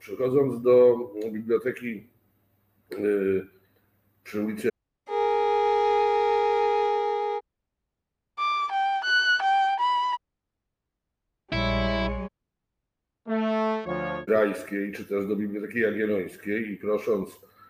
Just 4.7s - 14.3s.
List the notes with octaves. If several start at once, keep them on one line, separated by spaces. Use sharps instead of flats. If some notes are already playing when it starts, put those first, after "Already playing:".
G#4 A#4
D6
G5
F#6
G5
B5
A#1 G3 G#3 E4 C#5 C#7
A3
D2 F3 C#5